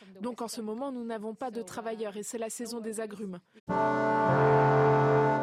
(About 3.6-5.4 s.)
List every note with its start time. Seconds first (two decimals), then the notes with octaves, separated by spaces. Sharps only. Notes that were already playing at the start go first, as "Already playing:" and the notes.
3.69 C3 F#3 A3 D4
4.29 F2 C#3